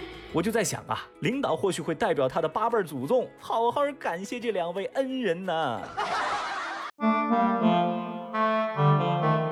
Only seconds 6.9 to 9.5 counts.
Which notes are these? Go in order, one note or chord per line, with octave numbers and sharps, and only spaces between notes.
A3 D4
G3 A#3
F3 A3
A3
D3 G3
F3
D#3 A3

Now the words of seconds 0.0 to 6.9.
我就在想啊，领导或许会代表他的八辈儿祖宗，好好感谢这两位恩人呢。